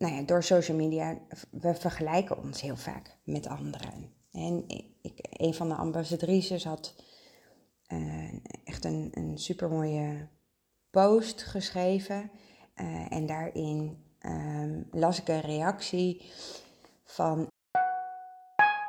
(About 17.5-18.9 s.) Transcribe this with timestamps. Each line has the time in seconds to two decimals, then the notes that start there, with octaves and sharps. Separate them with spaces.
17.75 F#5
18.59 G#5